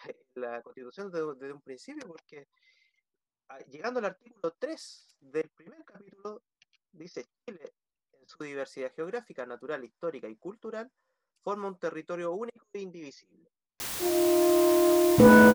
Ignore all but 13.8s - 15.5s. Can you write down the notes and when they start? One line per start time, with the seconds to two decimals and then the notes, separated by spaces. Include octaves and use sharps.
14.02 D#4 F4
15.18 E2 G2 A3 D#4 B4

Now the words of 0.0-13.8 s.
la constitución desde, un principio, porque ah, llegando al artículo 3 del primer capítulo, dice Chile, en su diversidad geográfica, natural, histórica y cultural, forma un territorio único e indivisible.